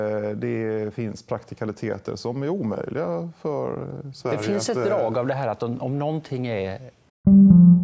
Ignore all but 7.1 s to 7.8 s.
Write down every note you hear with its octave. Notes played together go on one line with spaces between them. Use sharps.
G3
F3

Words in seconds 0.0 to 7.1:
det finns praktikaliteter som är omöjliga för Sverige. Det finns ett att, eh, drag av det här att om, om någonting är